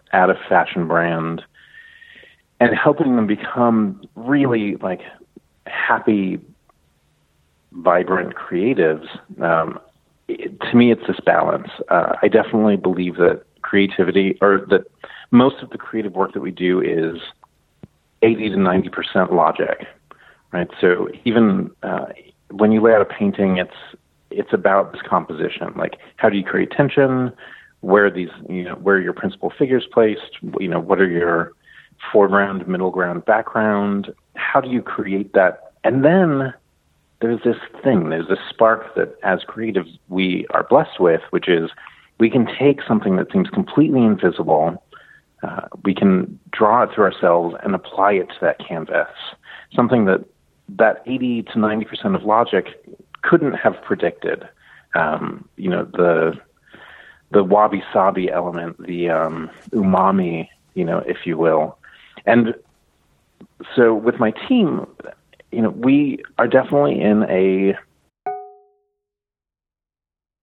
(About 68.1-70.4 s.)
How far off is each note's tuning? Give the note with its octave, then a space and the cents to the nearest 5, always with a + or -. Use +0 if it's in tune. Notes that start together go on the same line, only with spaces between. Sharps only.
G#4 -20 F#5 +0